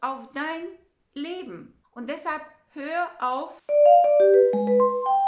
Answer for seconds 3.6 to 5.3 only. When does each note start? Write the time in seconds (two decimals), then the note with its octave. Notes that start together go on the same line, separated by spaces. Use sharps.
3.69 D5
3.86 F5
4.04 D5
4.20 G4
4.34 B4
4.53 G#3
4.67 B4
4.80 C6
5.06 G5